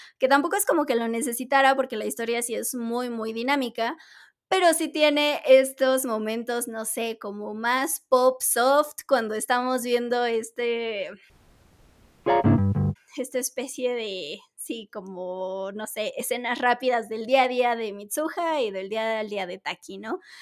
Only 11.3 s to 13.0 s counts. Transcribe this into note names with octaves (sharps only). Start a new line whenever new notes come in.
F4 G#4 C#5 D5 F5 A#5
G#2 C#3 A#3 D4 E4
G2
D2 G2